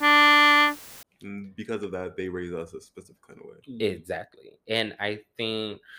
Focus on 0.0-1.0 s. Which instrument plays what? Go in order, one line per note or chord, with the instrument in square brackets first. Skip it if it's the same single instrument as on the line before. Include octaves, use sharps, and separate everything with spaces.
[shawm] D4